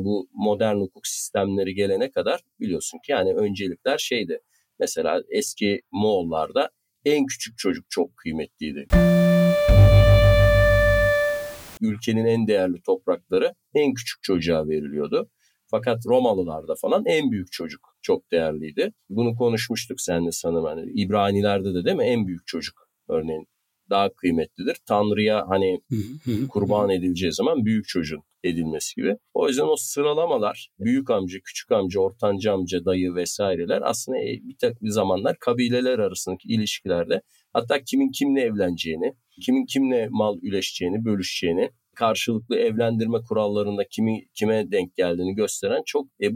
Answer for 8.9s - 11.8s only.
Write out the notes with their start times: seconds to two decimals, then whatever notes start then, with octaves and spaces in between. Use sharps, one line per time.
8.93 F3 D5
9.68 G#1 G2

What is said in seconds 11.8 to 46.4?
Ülkenin en değerli toprakları en küçük çocuğa veriliyordu. Fakat Romalılarda falan en büyük çocuk çok değerliydi. Bunu konuşmuştuk seninle sanırım. Hani İbranilerde de değil mi en büyük çocuk örneğin daha kıymetlidir. Tanrı'ya hani kurban edileceği zaman büyük çocuğun edilmesi gibi. O yüzden o sıralamalar büyük amca, küçük amca, ortanca amca, dayı vesaireler aslında e, bir takım zamanlar kabileler arasındaki ilişkilerde hatta kimin kimle evleneceğini, kimin kimle mal üleşeceğini, bölüşeceğini karşılıklı evlendirme kurallarında kimi kime denk geldiğini gösteren çok e,